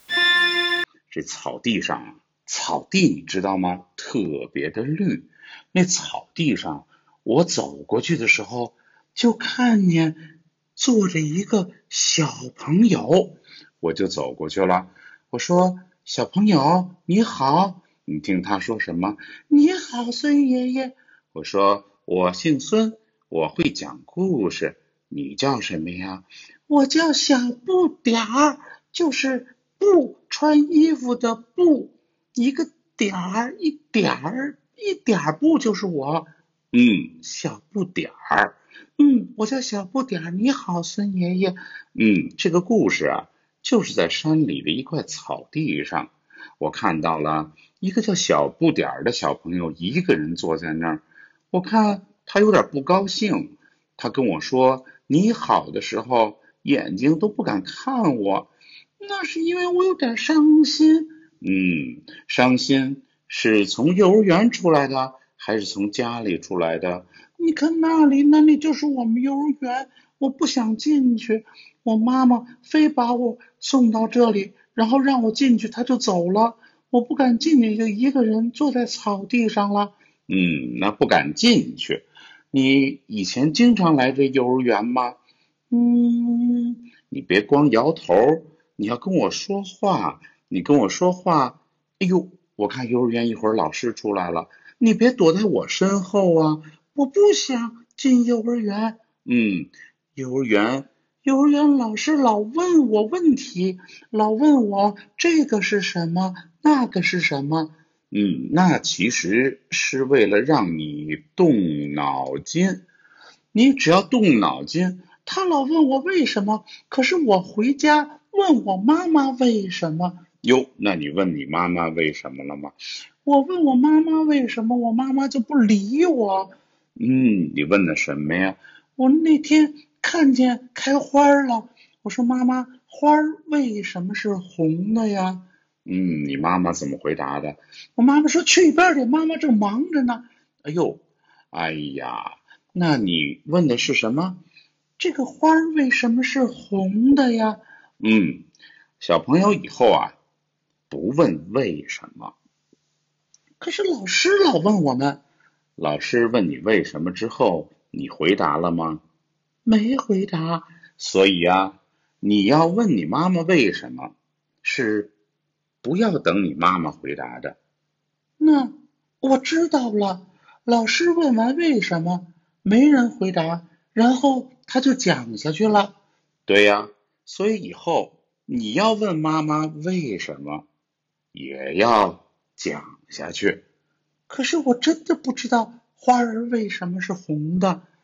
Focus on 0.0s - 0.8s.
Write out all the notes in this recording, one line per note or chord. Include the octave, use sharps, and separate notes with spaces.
F4 A6